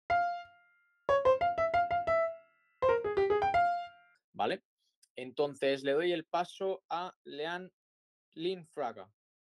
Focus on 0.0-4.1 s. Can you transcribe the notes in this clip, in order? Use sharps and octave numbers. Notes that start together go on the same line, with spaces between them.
F5
C#5
C5
F5
E5
F5
F5
E5
C5
A#4
G#4
G4
G#4
G5
F5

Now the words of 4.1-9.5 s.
¿vale? Entonces, le doy el paso a Leanne Linfraga.